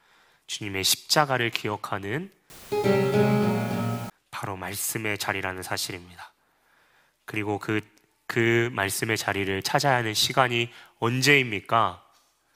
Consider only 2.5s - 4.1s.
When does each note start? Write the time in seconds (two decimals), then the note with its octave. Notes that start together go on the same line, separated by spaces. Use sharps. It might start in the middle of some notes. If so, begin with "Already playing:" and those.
2.72 G#4
2.84 C3 D#3 F#3 G3 G4
3.12 C3 D#3 F#3 G#3 G#4
3.42 A#2 F#3
3.71 A#2 F#3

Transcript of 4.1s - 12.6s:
바로 말씀의 자리라는 사실입니다. 그리고 그, 그 말씀의 자리를 찾아야 하는 시간이 언제입니까?